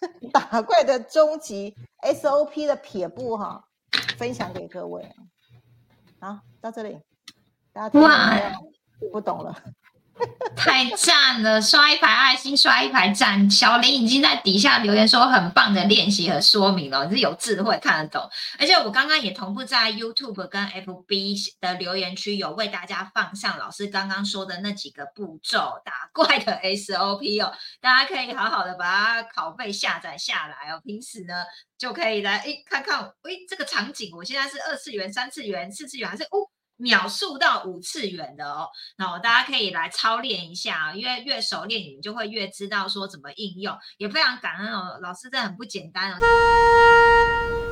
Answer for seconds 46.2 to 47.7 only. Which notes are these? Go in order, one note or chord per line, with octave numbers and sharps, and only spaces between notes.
A#4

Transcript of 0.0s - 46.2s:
打怪的终极 SOP 的撇步哈，分享给各位。好，到这里，大家听不懂了。太赞了！刷一排爱心，刷一排赞。小林已经在底下留言说很棒的练习和说明了，你是有智慧，看得懂。而且我刚刚也同步在 YouTube 跟 FB 的留言区有为大家放上老师刚刚说的那几个步骤打怪的 SOP 哦，大家可以好好的把它拷贝下载下来哦。平时呢就可以来诶看看，诶这个场景我现在是二次元、三次元、四次元还是哦？秒速到五次元的哦，然后大家可以来操练一下，因为越熟练，你们就会越知道说怎么应用，也非常感恩哦，老师这很不简单哦。